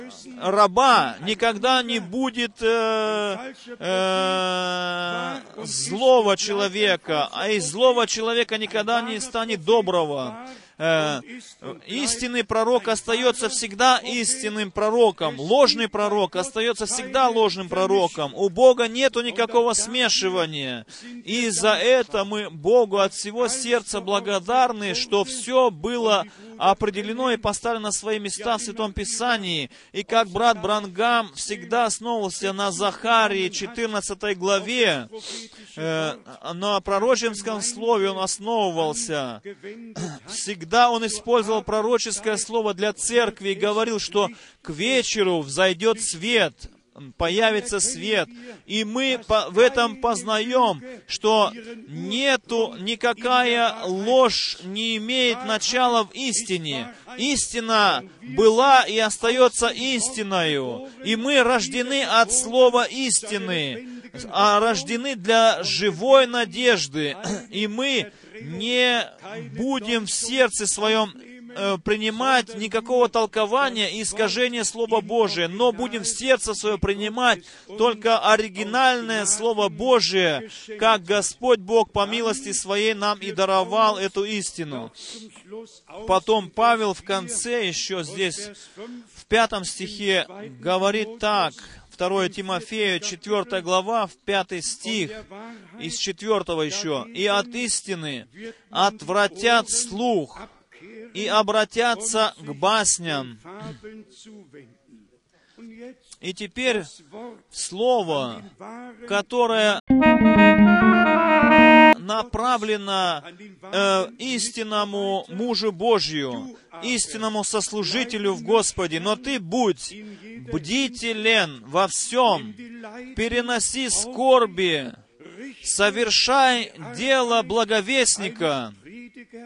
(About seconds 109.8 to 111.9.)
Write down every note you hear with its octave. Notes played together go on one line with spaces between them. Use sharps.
C4
A#3 D#4
A3 D#4
G#3 D#4
G#3
F4
A3 F#4
F4
D#4
E4
D#4
A#3 D4
D#4
A#3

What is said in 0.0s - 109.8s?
раба никогда не будет э, э, злого человека, а из злого человека никогда не станет доброго э, истинный пророк остается всегда истинным пророком, ложный пророк остается всегда ложным пророком. У Бога нету никакого смешивания. И за это мы Богу от всего сердца благодарны, что все было определено и поставлено свои места в Святом Писании. И как брат Брангам всегда основывался на Захарии 14 главе, э, на пророческом слове он основывался. Всегда он использовал пророческое слово для церкви и говорил, что к вечеру взойдет свет, появится свет. И мы в этом познаем, что нету никакая ложь не имеет начала в истине. Истина была и остается истиною. И мы рождены от слова истины, а рождены для живой надежды. И мы не будем в сердце своем э, принимать никакого толкования и искажения Слова Божия, но будем в сердце свое принимать только оригинальное Слово Божие, как Господь Бог по милости Своей нам и даровал эту истину. Потом Павел в конце еще здесь, в пятом стихе, говорит так, 2 Тимофея, 4 глава, в 5 стих, из 4 еще. «И от истины отвратят слух, и обратятся к басням». И теперь слово, которое